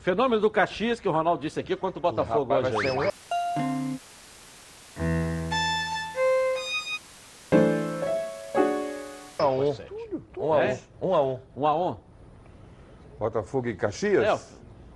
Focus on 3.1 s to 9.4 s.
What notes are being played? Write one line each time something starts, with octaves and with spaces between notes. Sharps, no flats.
F5
D3 C4
E2
A5
C5
D#6
E3 A3 D4 C5
C#5 E5
D4 F#4 G#4 C#5